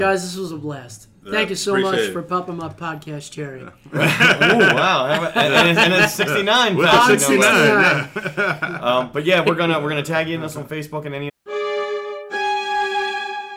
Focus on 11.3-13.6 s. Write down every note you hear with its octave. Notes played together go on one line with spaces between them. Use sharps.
G#4 D5
G4 G#5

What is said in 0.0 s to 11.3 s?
Guys, this was a blast. Thank you so much it. for popping my podcast cherry. oh, wow. And, and, and it's 69. With passing, the no 69, yeah. Um, but yeah, we're gonna we're gonna tag you in us on Facebook and any